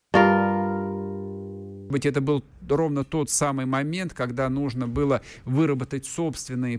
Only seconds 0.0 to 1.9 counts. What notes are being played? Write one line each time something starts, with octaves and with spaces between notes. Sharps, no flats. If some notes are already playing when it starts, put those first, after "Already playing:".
G2 F4 A#4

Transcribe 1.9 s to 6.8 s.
быть, это был ровно тот самый момент, когда нужно было выработать собственные